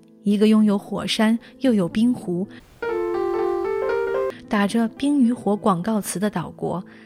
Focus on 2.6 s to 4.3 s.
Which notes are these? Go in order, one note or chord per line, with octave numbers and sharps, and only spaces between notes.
A#4
F4 A4
G4
A4
G4
G4 A4
C5
A#4
A#4
C5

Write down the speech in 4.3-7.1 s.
打着“冰与火”广告词的岛国，